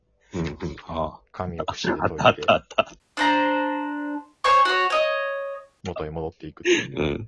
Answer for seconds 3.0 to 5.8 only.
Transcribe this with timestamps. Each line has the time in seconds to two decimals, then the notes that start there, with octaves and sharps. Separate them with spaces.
3.17 D4 C5 A#5
4.44 C5 C#5 G#5 C#6
4.65 F#4 C#5
4.90 C#5 D#5